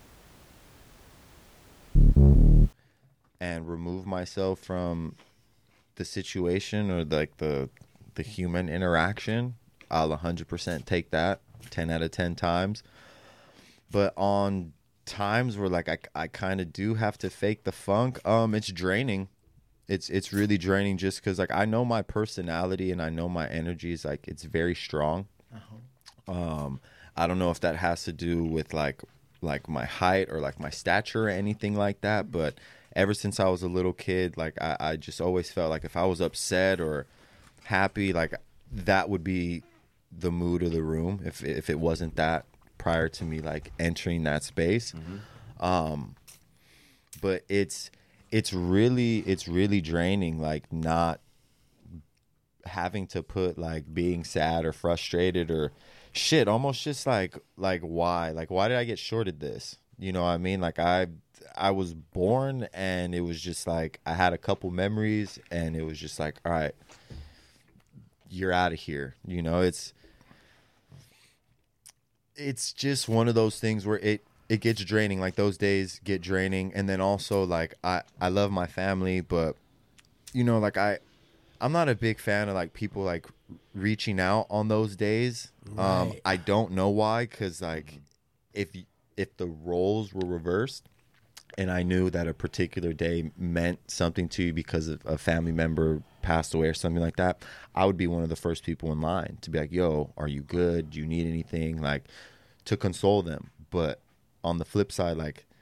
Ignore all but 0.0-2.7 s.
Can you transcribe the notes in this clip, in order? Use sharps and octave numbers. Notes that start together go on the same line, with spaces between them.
D1
C#2
D#1